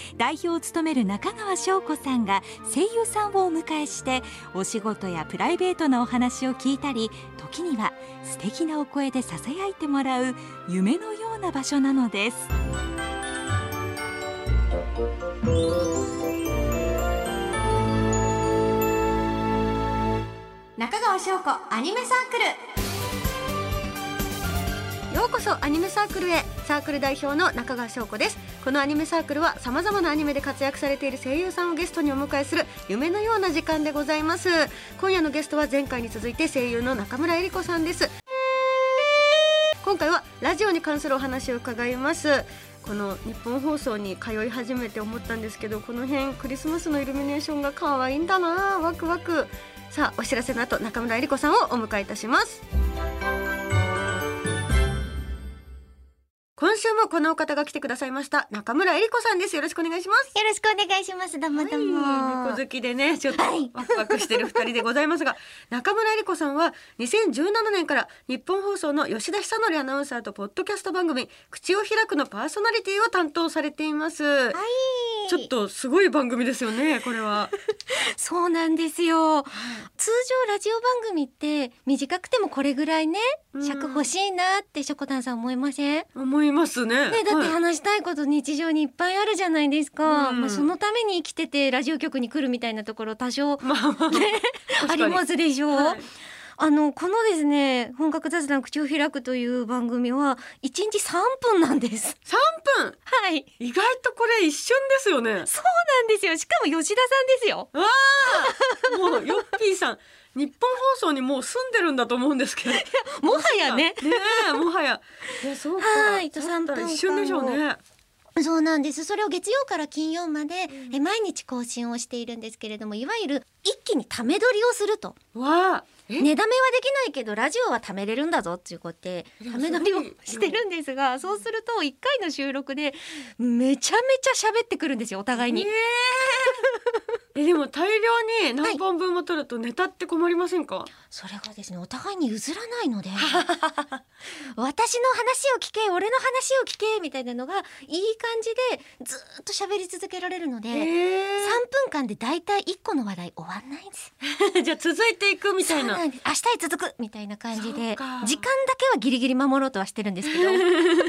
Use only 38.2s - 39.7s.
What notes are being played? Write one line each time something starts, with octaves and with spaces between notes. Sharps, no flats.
C5
D5
D#5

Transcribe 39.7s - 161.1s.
今回はラジオに関するお話を伺います。この日本放送に通い始めて思ったんですけどこの辺クリスマスのイルミネーションが可愛いんだなワクワク。さあお知らせの後中村えり子さんをお迎えいたします。週もこのお方が来てくださいました。中村えり子さんです。よろしくお願いします。よろしくお願いします。どうもどうも。はい、猫好きでねちょっとワクワクしてる二人でございますが、中村えり子さんは2017年から日本放送の吉田久典アナウンサーとポッドキャスト番組口を開くのパーソナリティを担当されています、はい。ちょっとすごい番組ですよねこれは。そうなんですよ。通常ラジオ番組って短くてもこれぐらいね、うん。尺欲しいなってしょこたんさん思いません？思いますね。ね、だってはい。話したいこと日常にいっぱいあるじゃないですか。うん。まあ、そのために生きててラジオ局に来るみたいなところ多少ねありますでしょう、はい。あの、このですね、本格雑談口を開くという番組は1日3分なんです。3分？はい。意外とこれ一瞬ですよね。そうなんですよ。しかも吉田さんですよ。ああ！もうヨッピーさん日本放送にもう住んでるんだと思うんですけど。もはやね。ねえもはや。いやそうか。はいとだったら3分間を一瞬でしょうね。そうなんです。それを月曜から金曜まで、え毎日更新をしているんですけれども、いわゆる一気にため撮りをすると。わあ。え？寝だめはできないけど、ラジオはためれるんだぞっていうことで、ため撮りをしてるんですが、そうすると1回の収録で めちゃめちゃ喋ってくるんですよ、お互いに。えええでも大量に何本分も取るとネタって困りませんか、それがですね、お互いに譲らないので、私の話を聞け、俺の話を聞け、みたいなのが、いい感じでずーっと喋り続けられるので、え 3分間で大体1個の話題終わんないんです。え じゃあ続いていくみたいな。明日へ続くみたいな感じで、か。時間だけはギリギリ守ろうとはしてるんですけど、